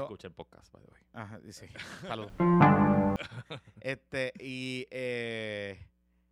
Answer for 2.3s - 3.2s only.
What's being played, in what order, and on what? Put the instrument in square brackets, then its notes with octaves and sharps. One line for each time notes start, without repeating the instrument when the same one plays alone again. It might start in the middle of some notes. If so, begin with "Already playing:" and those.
[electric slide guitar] F3
[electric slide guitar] G2 [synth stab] D3 G#3 D4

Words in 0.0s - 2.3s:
escucha el podcast, by the way. Ajá, y sí,